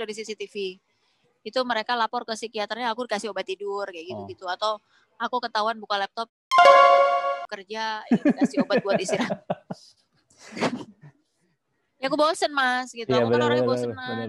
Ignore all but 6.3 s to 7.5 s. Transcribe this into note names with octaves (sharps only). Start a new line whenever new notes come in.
C6
F5
C#5
F5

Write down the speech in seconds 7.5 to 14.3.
kerja, ya dikasih obat buat istirahat. ya aku bosen mas, gitu. Iya, aku kan orangnya benar, bosenan benar,